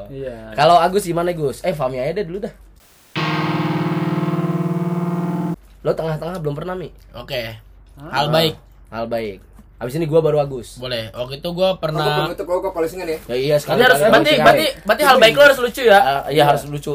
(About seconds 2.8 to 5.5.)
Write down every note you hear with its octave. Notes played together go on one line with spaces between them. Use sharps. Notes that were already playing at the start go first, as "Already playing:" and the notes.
D#3 F3